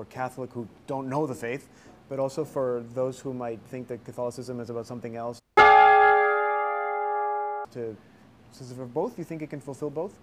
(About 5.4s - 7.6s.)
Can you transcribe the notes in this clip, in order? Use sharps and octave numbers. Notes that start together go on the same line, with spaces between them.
G#4 D5 F5 G5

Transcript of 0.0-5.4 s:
Catholic who don't know the faith, but also for those who might think that Catholicism is about something else.